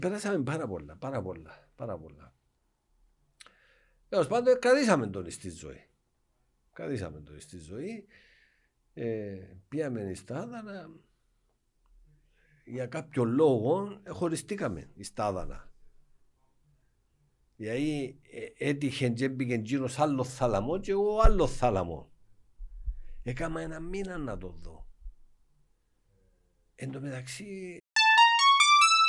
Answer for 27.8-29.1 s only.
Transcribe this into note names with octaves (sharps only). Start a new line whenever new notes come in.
A5
A#5
C#6
D6
E6